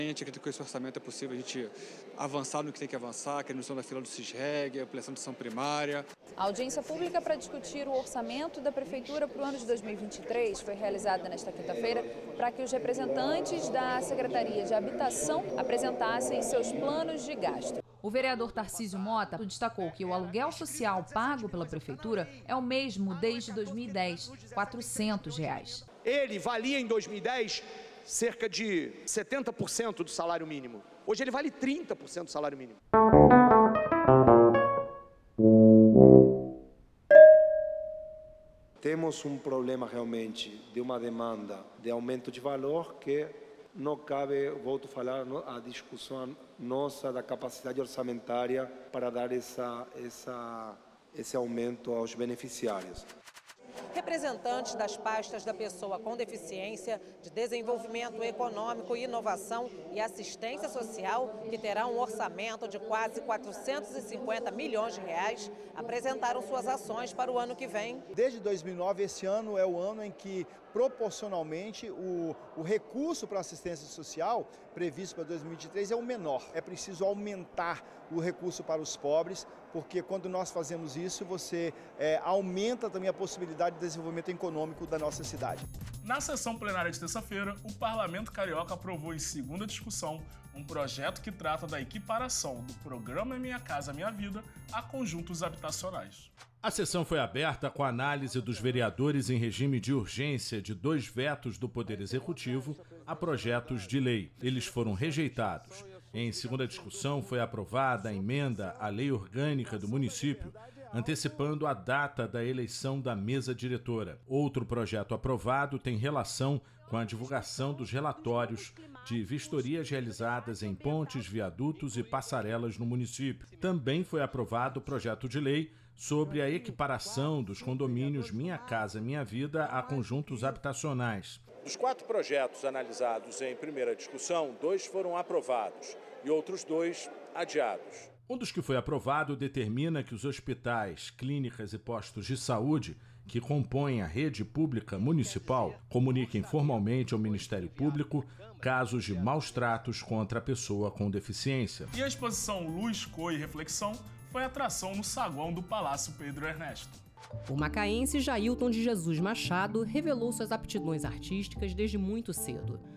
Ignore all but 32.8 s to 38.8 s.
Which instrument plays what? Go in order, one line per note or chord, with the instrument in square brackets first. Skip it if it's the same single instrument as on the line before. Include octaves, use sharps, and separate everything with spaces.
[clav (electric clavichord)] A3
D2
B3
A3
D#5
E4
C3
A#2
C#5
[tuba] A2
C2
[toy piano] D5 D#5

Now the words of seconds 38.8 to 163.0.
Temos um problema realmente de uma demanda de aumento de valor que não cabe, volto a falar, a discussão nossa da capacidade orçamentária para dar essa, essa, esse aumento aos beneficiários representantes das pastas da pessoa com deficiência, de desenvolvimento econômico e inovação e assistência social, que terá um orçamento de quase 450 milhões de reais, apresentaram suas ações para o ano que vem. Desde 2009, esse ano é o ano em que, proporcionalmente, o, o recurso para assistência social previsto para 2023 é o menor. É preciso aumentar o recurso para os pobres, porque quando nós fazemos isso, você é, aumenta também a possibilidade de desenvolvimento econômico da nossa cidade. Na sessão plenária de terça-feira, o Parlamento Carioca aprovou em segunda discussão um projeto que trata da equiparação do programa Minha Casa Minha Vida a conjuntos habitacionais. A sessão foi aberta com a análise dos vereadores em regime de urgência de dois vetos do Poder Executivo a projetos de lei. Eles foram rejeitados. Em segunda discussão, foi aprovada a emenda à lei orgânica do município, antecipando a data da eleição da mesa diretora. Outro projeto aprovado tem relação com a divulgação dos relatórios de vistorias realizadas em pontes, viadutos e passarelas no município. Também foi aprovado o projeto de lei sobre a equiparação dos condomínios Minha Casa Minha Vida a conjuntos habitacionais. Dos quatro projetos analisados em primeira discussão, dois foram aprovados e outros dois adiados. Um dos que foi aprovado determina que os hospitais, clínicas e postos de saúde que compõem a rede pública municipal comuniquem formalmente ao Ministério Público casos de maus tratos contra a pessoa com deficiência. E a exposição Luz, Cor e Reflexão foi atração no saguão do Palácio Pedro Ernesto. O macaense Jailton de Jesus Machado revelou suas aptidões artísticas desde muito cedo.